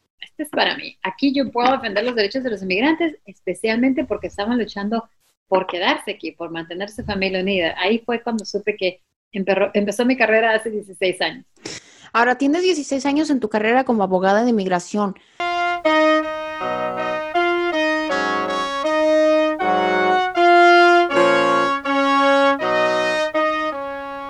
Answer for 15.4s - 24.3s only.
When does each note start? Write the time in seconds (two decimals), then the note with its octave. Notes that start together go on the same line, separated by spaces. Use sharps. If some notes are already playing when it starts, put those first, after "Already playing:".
Already playing: F4 F5
15.85 D#4 D#5
16.22 D#4 D#5
16.60 B2 F#3
16.97 D#4 D#5
17.35 F4 F5
17.72 D#4 D#5
18.10 G#2 F#3 C#4 C#5
18.47 C#4 C#5
18.85 D#4 D#5
19.60 G#2 F#3 F#4 F#5
20.35 F4 F5
21.10 A#2 F3 C#4 C#5
21.85 C#4 C#5
22.60 B2 F#3 D#4 D#5
23.35 D#4 D#5
23.73 C#4 C#5